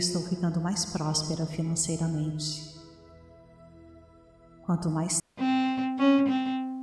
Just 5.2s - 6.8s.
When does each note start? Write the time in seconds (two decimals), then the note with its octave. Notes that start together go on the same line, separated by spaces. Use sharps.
5.38 C4
5.98 C#4
6.28 C4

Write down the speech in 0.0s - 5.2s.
estou ficando mais próspera financeiramente. Quanto mais